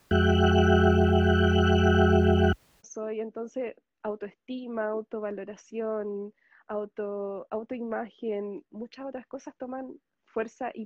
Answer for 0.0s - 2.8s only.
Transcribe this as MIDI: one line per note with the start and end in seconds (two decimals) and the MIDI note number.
0.11 2.52 41
0.11 2.52 56
0.11 2.52 66
0.11 2.52 76
0.11 2.52 79
0.11 2.52 90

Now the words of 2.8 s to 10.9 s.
soy. Entonces, autoestima, autovaloración, auto, autoimagen, muchas otras cosas toman fuerza y